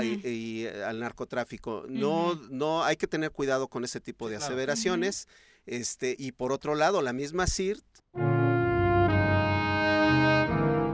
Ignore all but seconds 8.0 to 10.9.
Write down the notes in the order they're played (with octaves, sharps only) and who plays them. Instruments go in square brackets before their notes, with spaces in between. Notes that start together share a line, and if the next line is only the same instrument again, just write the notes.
[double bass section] A#2 D3 C#4 [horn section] F4
[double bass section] G1 C2 F#2
[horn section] G#3 D#4
[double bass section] E2 C3
[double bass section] G#1 D3 E3 [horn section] A#3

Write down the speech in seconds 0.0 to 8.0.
y, al narcotráfico. No, no hay que tener cuidado con ese tipo de claro. aseveraciones. Este, y por otro lado, la misma CIRT